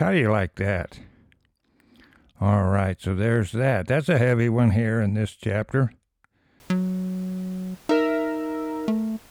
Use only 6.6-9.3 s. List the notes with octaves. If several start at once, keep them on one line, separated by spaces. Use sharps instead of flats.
F#3
D#4 A#4 E5
A3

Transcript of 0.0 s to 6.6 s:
How do you like that? All right, so there's that. That's a heavy one here in this chapter.